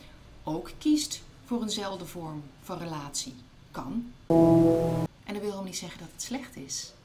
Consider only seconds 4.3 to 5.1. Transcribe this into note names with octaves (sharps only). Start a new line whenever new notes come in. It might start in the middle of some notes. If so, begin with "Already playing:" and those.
Already playing: B1 B2 E3
B1
E3